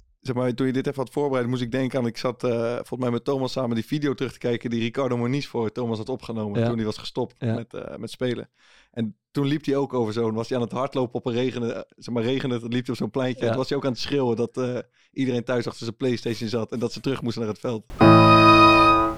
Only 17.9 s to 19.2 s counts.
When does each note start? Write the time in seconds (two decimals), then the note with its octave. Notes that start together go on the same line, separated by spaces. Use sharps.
18.01 A2 E3 E4 D#5 D#6